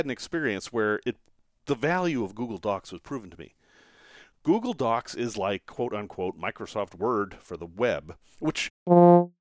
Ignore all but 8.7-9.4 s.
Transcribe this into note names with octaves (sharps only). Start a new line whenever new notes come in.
F3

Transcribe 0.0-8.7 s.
an experience where it the value of Google Docs was proven to me. Google Docs is like quote unquote Microsoft Word for the web, which